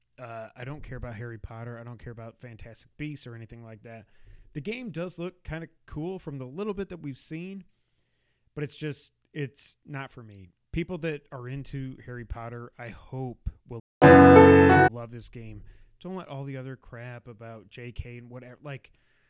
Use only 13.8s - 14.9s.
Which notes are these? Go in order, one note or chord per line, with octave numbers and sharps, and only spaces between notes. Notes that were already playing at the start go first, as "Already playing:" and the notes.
F#2 C#3 E3 B3
A4
C#3 E3 F#4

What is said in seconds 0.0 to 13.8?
Uh, I don't care about Harry Potter. I don't care about Fantastic Beasts or anything like that. The game does look kind of cool from the little bit that we've seen, but it's just it's not for me. People that are into Harry Potter, I hope will